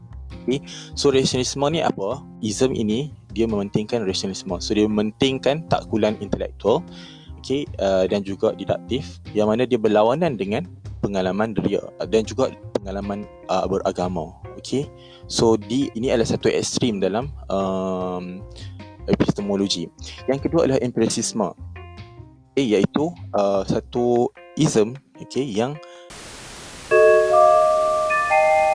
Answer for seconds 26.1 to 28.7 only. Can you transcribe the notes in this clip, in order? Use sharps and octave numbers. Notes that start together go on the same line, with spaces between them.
F#4 A4 D#5 C#6 G#6 E7
D#5 F5 D6
D6 A6 D#7
D#5 G5 A5 C7 D#7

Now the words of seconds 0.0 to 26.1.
Okay. So rasionalisme ni apa? Ism ini dia mementingkan rasionalisme. So dia mementingkan takkulan intelektual okay, uh, dan juga didaktif yang mana dia berlawanan dengan pengalaman deria dan juga pengalaman uh, beragama. Okay. So di ini adalah satu ekstrim dalam um, epistemologi. Yang kedua adalah empirisisme. Okay, iaitu uh, satu ism okay, yang